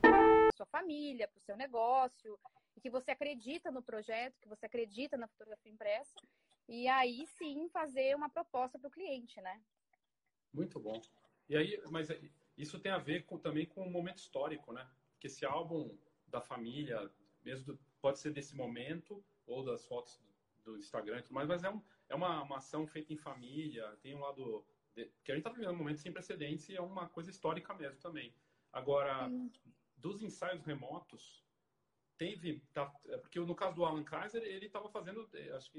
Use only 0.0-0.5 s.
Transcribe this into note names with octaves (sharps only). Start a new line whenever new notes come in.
E4 A4
G4
A4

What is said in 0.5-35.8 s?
sua família, para o seu negócio, e que você acredita no projeto, que você acredita na fotografia impressa, e aí sim fazer uma proposta para o cliente, né? Muito bom. E aí, mas isso tem a ver com, também com o momento histórico, né? Que esse álbum da família, mesmo pode ser desse momento, ou das fotos do, do Instagram, mas, mas é, um, é uma, uma ação feita em família, tem um lado que a gente está vivendo um momento sem precedentes e é uma coisa histórica mesmo também. Agora, dos ensaios remotos, teve, tá, é porque no caso do Alan Kaiser, ele estava fazendo, é, acho que